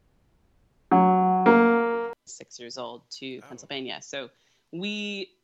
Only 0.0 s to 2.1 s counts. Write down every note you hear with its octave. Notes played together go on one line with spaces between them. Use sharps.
F#3
A#3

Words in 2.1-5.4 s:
six years old to Oh. Pennsylvania. So we